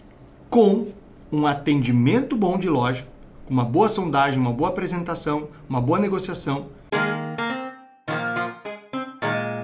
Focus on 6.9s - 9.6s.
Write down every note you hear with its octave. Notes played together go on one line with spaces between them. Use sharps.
D#3 G#3 A#3 G#4
A#3
C4
A#2 D#3 F3 A#3 D#4
F3 F4
G#3 G#4
C4
A#2 D#3 G#3 D#4